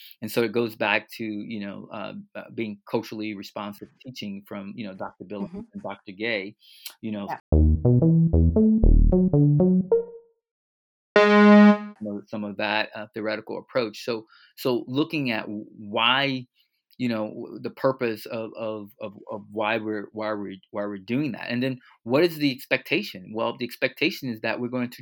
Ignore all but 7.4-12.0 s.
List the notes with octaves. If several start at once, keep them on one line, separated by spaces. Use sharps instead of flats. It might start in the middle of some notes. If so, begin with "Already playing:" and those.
D#2
B2
E3
E2
A3
D#1
F#3
D3
F#3
A#4
G#3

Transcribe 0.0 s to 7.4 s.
and so it goes back to you know uh, uh, being culturally responsive teaching from you know dr bill Mhm. and dr gay you know Yeah.